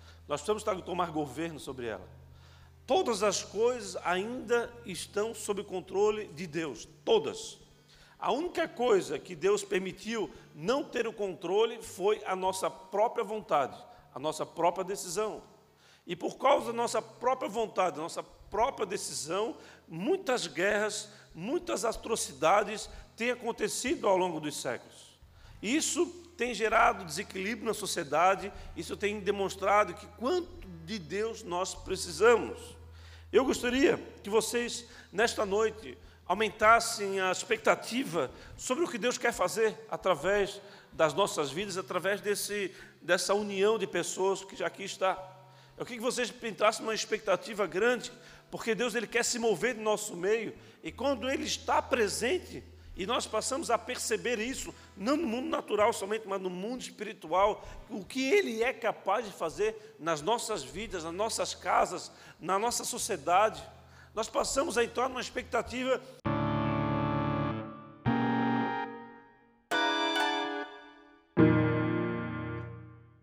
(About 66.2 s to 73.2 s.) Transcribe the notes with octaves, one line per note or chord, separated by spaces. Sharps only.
D2 A2 C#3 D4
B2 A#3 C#4 G#4 A#4 G5
D4 E4 G#4 B4 F5 A#5 D6
F#5 A5
F2 A#2 D#3